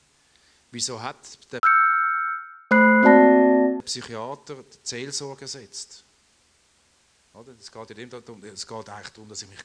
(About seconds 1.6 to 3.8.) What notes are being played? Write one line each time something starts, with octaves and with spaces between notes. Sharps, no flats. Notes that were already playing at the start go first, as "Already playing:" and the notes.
E6 F6 G6 C#7
A3 C5 B5 F#6 C7
A#3 C4 F#4 D5 A5 A#6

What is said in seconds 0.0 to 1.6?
Wieso hat der